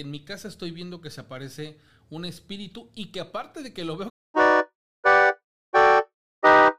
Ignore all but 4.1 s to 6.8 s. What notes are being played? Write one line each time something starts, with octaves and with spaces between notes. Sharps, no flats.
D#4 F#4 B4 D5
G4 B4 D5 F#5
F#4 A4 D5 G5
D#4 G4 B4 D#5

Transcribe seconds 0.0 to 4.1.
en mi casa estoy viendo que se aparece un espíritu y que aparte de que lo veo